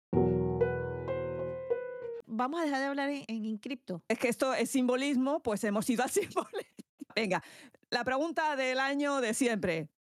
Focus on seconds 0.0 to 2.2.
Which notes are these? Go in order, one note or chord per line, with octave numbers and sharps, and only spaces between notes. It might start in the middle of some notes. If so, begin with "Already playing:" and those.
E2 B2 F#3 A#4
B4
C5
C5
B4
A#4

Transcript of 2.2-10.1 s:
Vamos a dejar de hablar en, en Incripto. Es que esto es simbolismo, pues hemos ido al simbolismo. Venga, la pregunta del año de siempre.